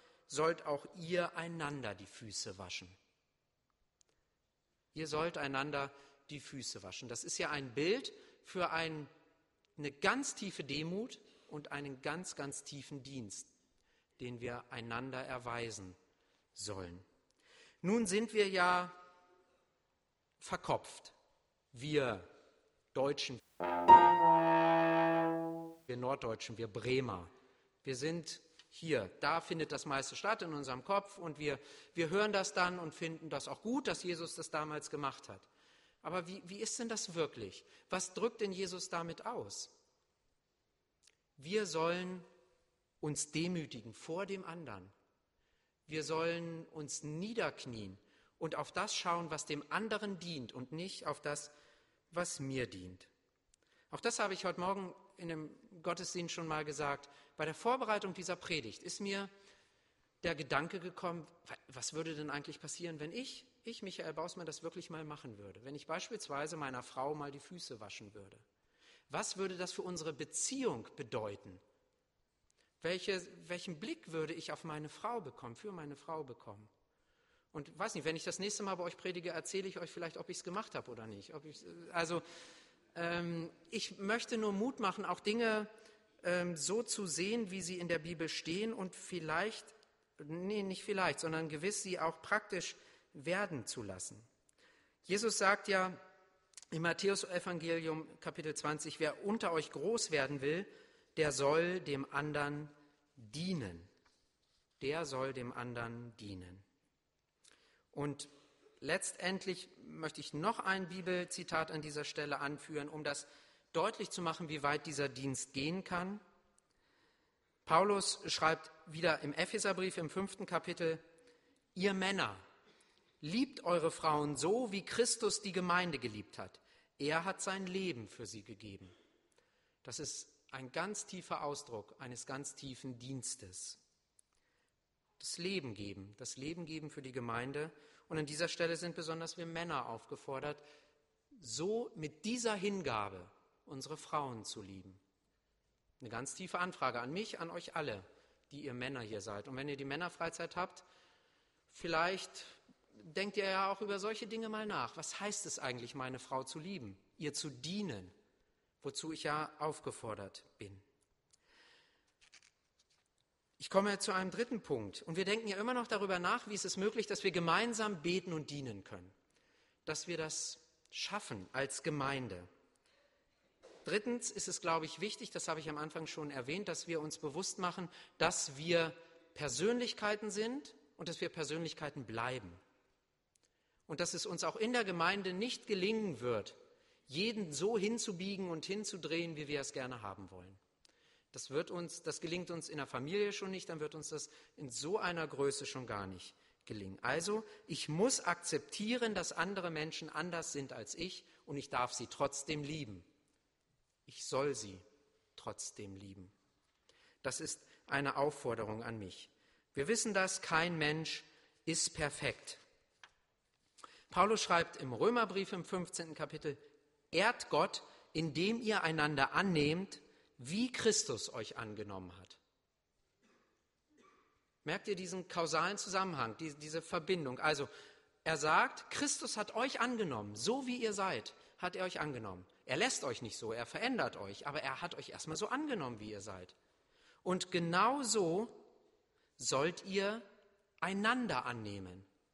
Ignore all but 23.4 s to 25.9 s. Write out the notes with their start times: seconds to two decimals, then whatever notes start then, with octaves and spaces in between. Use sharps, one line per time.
23.60 F2
23.88 F3 A#5
24.20 E3